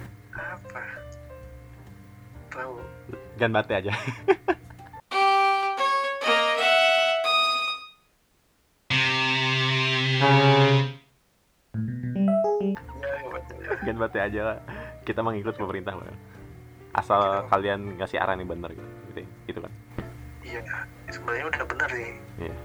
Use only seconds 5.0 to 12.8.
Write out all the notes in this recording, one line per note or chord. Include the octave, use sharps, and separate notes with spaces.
G4
C#5
A#3 D#5
E5 F#5
D#6
C3
C#3
A2
B2
B2
G3
E5
G#4
G3